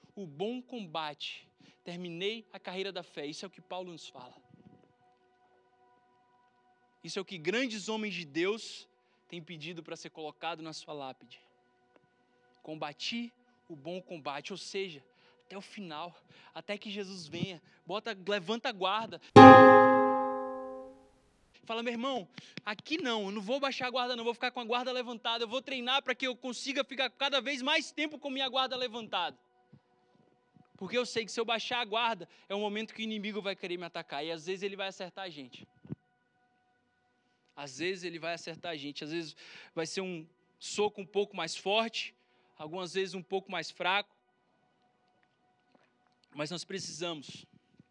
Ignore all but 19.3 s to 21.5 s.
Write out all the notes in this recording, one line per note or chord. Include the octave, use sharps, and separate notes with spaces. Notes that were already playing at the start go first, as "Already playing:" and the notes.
C4 G#4